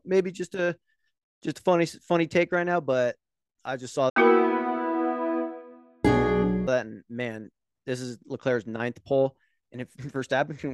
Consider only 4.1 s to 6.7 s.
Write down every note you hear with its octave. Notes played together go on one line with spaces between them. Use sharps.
A#3 B3 E4 F#4 A#4
B1 B2 D4 G#4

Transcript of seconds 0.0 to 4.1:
maybe just a just a funny funny take right now, but I just saw